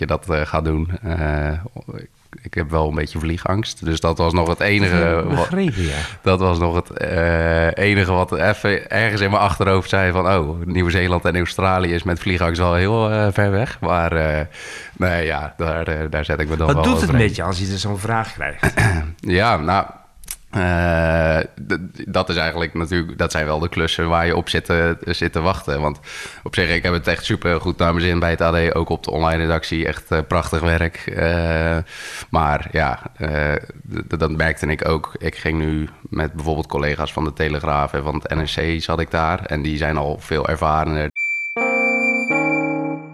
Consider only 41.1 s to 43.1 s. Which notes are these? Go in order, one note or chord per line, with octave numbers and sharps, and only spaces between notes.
D7
A#3 C4 D7
D#3 C#4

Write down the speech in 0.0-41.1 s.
je dat gaat doen. Ik heb wel een beetje vliegangst. Dus dat was nog het enige. Begrepen, ja. Dat was nog het eh, enige wat even ergens in mijn achterhoofd zei van... oh, Nieuw-Zeeland en Australië is met vliegangst wel heel uh, ver weg. Maar uh, nee, ja, daar, daar zet ik me dan wat wel Wat doet het met je als je er zo'n vraag krijgt? ja, nou... Uh, dat is eigenlijk natuurlijk, dat zijn wel de klussen waar je op zit, uh, zit te wachten. Want op zich, ik heb het echt super goed naar mijn zin bij het AD, ook op de online redactie. Echt uh, prachtig werk. maar ja, dat merkte ik ook. Ik ging nu met bijvoorbeeld collega's van de Telegraaf en van het NRC zat ik daar. En die zijn al veel ervarener,